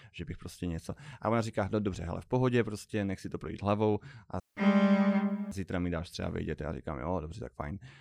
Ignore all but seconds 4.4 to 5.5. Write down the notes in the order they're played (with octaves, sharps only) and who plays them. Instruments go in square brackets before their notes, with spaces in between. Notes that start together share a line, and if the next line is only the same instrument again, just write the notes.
[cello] G3 G#3